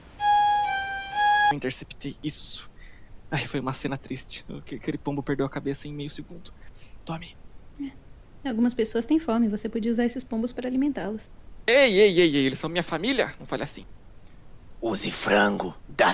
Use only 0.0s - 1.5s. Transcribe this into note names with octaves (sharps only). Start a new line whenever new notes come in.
G#5
G5
G#5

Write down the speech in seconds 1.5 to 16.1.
interceptei. Isso. Ai, foi uma cena triste. Aquele pombo perdeu a cabeça em meio segundo. Tome. Algumas pessoas têm fome, você podia usar esses pombos para alimentá-los. Ei, ei, ei, ei, eles são minha família? Não fale assim. Use frango, dá